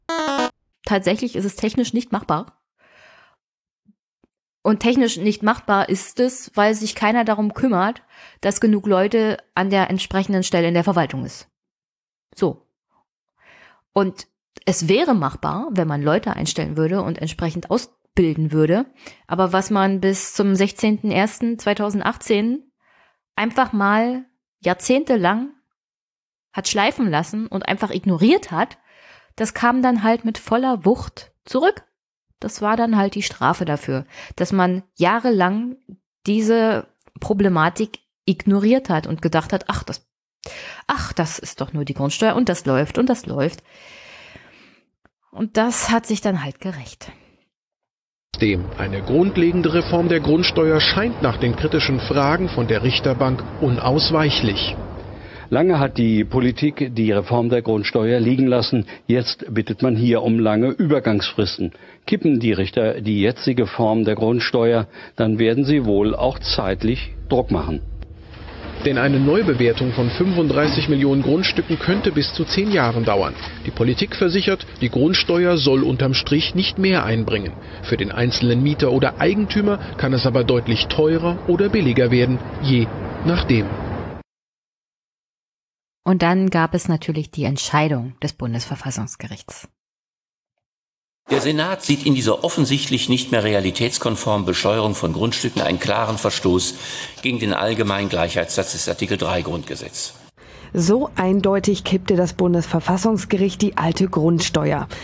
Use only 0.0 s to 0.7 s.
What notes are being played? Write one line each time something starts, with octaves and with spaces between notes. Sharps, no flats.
E4
D#4
C#4
B3 D#4